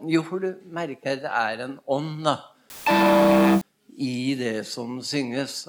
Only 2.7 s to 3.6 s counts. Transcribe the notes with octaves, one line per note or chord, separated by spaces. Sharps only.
G3 E4 D5 A5